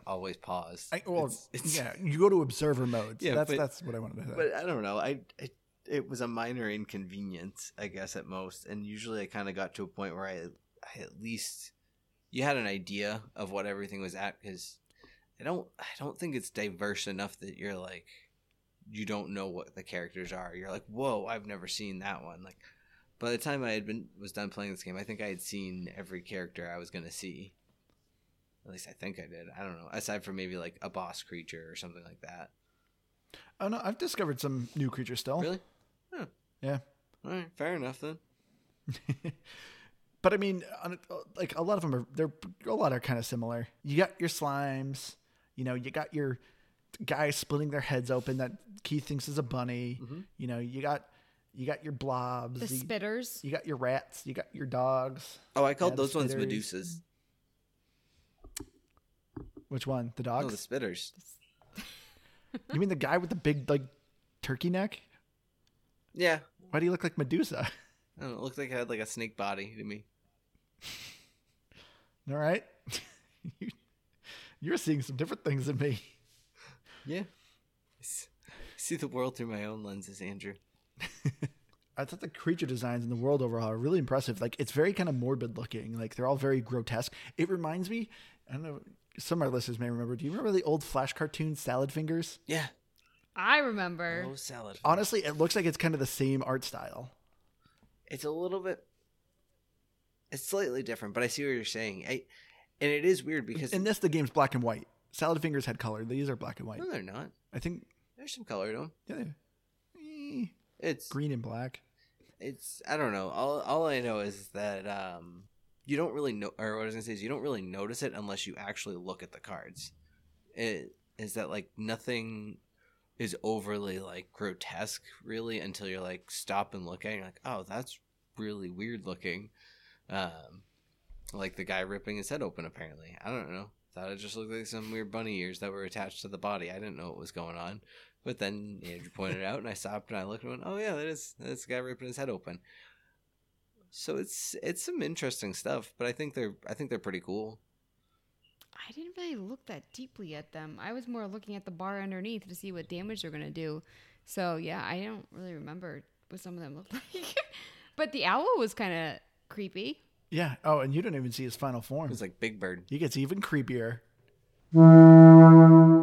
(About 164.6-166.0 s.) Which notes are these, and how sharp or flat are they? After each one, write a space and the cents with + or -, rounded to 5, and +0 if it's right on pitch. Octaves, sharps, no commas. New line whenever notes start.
E3 -25